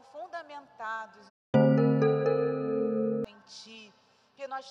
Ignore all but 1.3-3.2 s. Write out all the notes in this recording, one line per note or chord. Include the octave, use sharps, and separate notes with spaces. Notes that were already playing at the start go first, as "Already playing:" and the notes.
D3 A3 C4 C5
A#4
A4
A#4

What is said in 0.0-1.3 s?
fundamentados